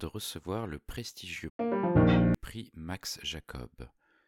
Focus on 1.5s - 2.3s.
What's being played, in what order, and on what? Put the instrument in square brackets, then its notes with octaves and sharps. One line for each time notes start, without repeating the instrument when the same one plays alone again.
[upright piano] A#3
G3
F3
[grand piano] A#1 [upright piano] D#2 D#3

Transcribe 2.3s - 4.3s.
prix Max Jacob